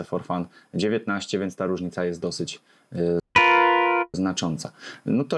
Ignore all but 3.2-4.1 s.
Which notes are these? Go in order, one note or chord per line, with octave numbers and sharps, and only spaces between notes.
F4 A#4 B4